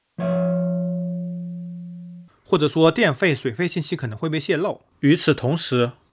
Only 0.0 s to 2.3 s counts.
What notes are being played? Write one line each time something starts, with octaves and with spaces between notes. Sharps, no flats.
F3 C#5 E5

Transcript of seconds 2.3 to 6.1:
或者说电费、水费信息可能会被泄露。与此同时，